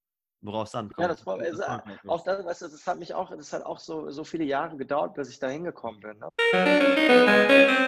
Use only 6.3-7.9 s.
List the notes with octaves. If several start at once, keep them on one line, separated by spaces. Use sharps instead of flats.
A#4
F#3
D4
C#4
D#4
B3
G#3
C#4
C4